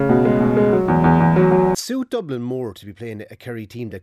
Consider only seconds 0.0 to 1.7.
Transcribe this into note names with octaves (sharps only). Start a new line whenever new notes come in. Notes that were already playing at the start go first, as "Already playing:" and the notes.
Already playing: C#3
B2
G#3
B2
G#3
F#3
E2
E2
E2
F#3
F#3